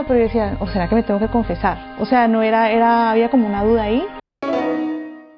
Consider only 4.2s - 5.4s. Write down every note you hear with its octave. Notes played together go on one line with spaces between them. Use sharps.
C#4
E4
B3
D#4